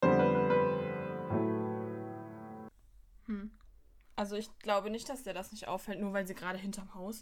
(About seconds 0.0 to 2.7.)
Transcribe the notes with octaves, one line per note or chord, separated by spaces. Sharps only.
F2 D3 G3 B3 C5
B4
B4
B4
A2 F#3 A3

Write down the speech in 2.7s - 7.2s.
Hm. Also ich glaube nicht, dass der das nicht auffällt, nur weil sie gerade hinterm Haus